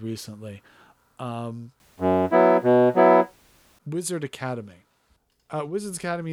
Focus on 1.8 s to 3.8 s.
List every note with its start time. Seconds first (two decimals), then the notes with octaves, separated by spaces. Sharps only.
2.00 F#2
2.32 F#3 B3 E4
2.63 B2
2.95 F#3 B3 E4